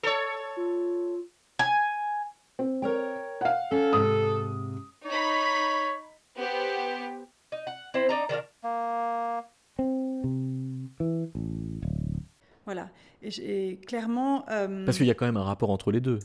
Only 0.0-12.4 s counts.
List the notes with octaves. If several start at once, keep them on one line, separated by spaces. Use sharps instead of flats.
A4 C#5
F4
G#5
C4
A#4 C#5 G5
F5 F#5
C#4 A4
G#2 C3 D#6
D#4 C#5 B5
B3 G4 C5
D#4
F#5
C4 E4 C5
D4 D#4 A#5
D#3 D4 A#4 F5
A#3
C4
C3
E3
A1
D1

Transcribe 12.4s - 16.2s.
Voilà. Et, clairement. Euh, Parce qu'il y a quand même un rapport entre les deux.